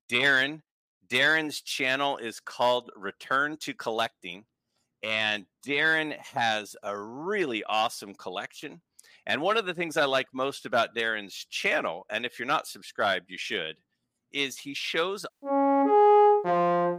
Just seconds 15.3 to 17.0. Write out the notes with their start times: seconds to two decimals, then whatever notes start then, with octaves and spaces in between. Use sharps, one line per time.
15.45 C#4
15.86 G#4
16.45 F3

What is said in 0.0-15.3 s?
Darren. Darren's channel is called Return to Collecting. And Darren has a really awesome collection. And one of the things I like most about Darren's channel, and if you're not subscribed, you should, is he shows